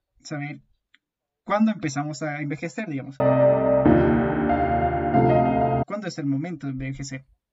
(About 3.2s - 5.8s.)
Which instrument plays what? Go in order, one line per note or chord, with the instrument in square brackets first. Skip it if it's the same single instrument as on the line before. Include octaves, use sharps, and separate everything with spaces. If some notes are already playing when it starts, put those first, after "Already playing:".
Already playing: [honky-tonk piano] C2 C3 A3 D5 D#5
D#2 D3 F3
F5
F5
D2 C3 F3 A3 F5
D#5
F5
F5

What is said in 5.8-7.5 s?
¿Cuándo es el momento de envejecer?